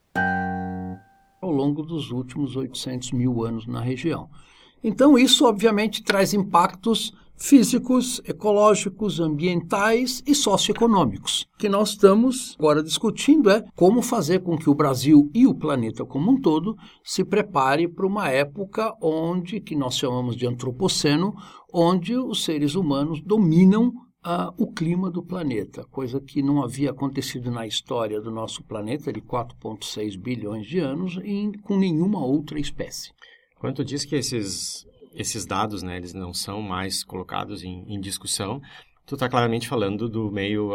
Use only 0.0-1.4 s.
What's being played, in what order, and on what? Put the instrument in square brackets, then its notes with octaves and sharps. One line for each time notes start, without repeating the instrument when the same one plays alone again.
[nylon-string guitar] F#2 [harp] G5 F#6 G6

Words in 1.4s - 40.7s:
ao longo dos últimos 800 mil anos na região. Então, isso obviamente traz impactos físicos, ecológicos, ambientais e socioeconômicos. O que nós estamos agora discutindo é como fazer com que o Brasil e o planeta como um todo se prepare para uma época onde, que nós chamamos de antropoceno, onde os seres humanos dominam Uh, o clima do planeta, coisa que não havia acontecido na história do nosso planeta de 4,6 bilhões de anos em, com nenhuma outra espécie. Quando tu diz que esses, esses dados, né, eles não são mais colocados em, em discussão, tu está claramente falando do meio